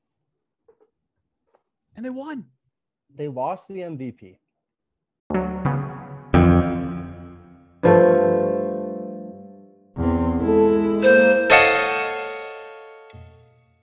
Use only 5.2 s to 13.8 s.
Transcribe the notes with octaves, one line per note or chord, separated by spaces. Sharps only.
D2 F#3
C#3 B3
F2 D3 E3 C4
G2 F3 A3
E2 C4
G#3 E4 A4
A#3 C5
A4 C#5 D#5 F5 F#5 A5